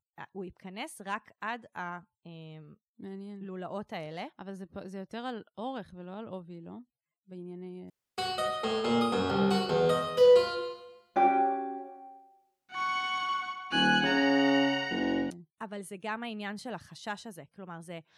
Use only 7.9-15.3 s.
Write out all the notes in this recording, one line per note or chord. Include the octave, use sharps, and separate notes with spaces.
F#4
D#5
A2
A#2
D#6
F#2
C2
F#4
E2
D#5
B4
F4
C#4 F#4 G4 G5
F#5 C#6
D#1 G#5 F#6
C#3 F#5 A#5
F#1